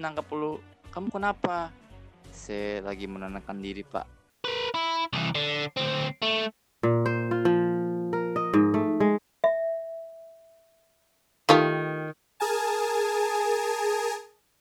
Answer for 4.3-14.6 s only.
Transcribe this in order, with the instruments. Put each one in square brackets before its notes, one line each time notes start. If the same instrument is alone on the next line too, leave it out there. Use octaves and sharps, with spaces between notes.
[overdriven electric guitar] A#4 B4
E4
C2 E3
D3
D2 C4
A3
[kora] A#2
C5
F4
F3
A#4
D#5
G#2
A3
G#3
[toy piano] E5
[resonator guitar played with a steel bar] D#3 [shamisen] A3 F4 G4
[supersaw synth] G#4 A#4 G#5 A5